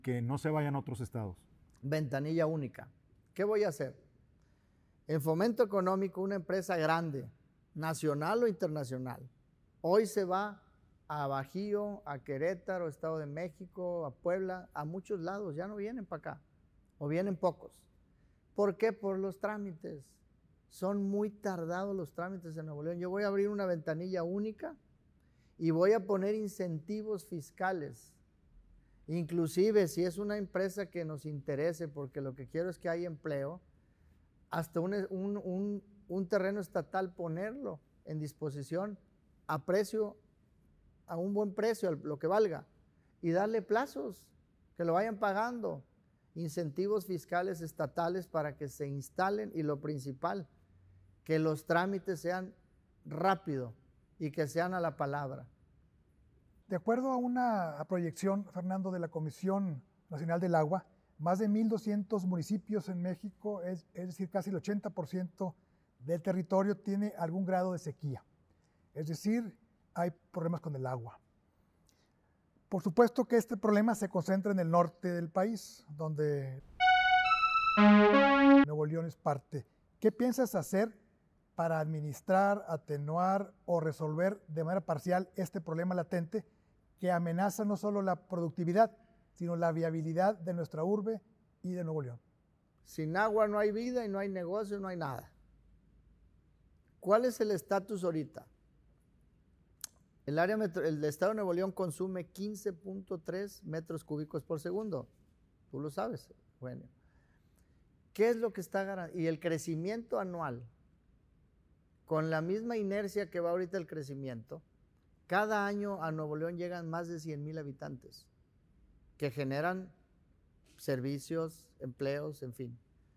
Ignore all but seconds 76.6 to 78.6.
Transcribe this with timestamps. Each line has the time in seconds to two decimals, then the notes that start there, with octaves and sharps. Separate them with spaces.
76.80 F#5
77.24 E6
77.77 G#3
78.13 C#4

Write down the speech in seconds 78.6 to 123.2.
Nuevo León es parte. ¿Qué piensas hacer para administrar, atenuar o resolver de manera parcial este problema latente que amenaza no solo la productividad, sino la viabilidad de nuestra urbe y de Nuevo León? Sin agua no hay vida y no hay negocio, no hay nada. ¿Cuál es el estatus ahorita? El, área el estado de Nuevo León consume 15.3 metros cúbicos por segundo. Tú lo sabes, bueno. ¿Qué es lo que está garantizado? Y el crecimiento anual, con la misma inercia que va ahorita el crecimiento, cada año a Nuevo León llegan más de 100 mil habitantes que generan servicios, empleos, en fin.